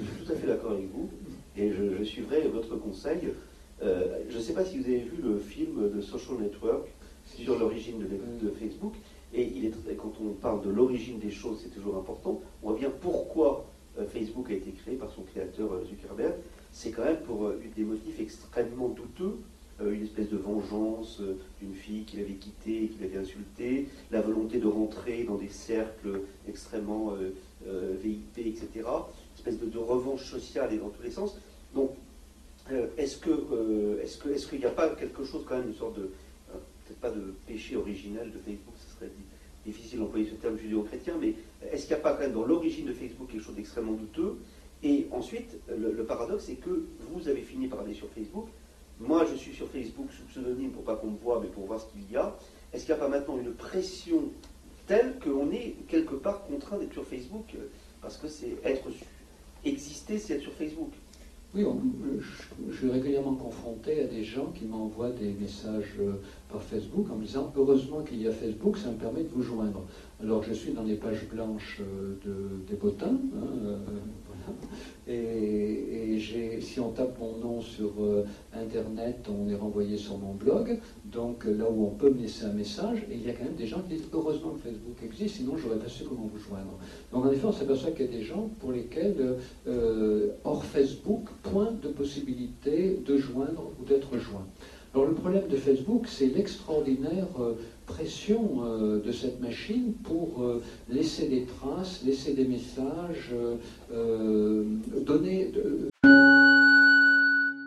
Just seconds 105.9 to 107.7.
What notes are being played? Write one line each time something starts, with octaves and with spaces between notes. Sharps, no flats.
C#4 F#6